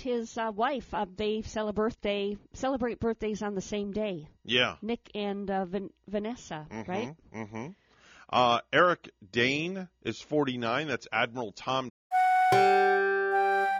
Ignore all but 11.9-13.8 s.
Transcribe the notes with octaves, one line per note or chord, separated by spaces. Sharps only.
F#5
G3
G5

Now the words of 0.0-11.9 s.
his uh, wife. Uh, they celebrate birthday celebrate birthdays on the same day. Yeah. Nick and uh, Van- Vanessa, right? Mm-hmm. Uh, Eric Dane is 49. That's Admiral Tom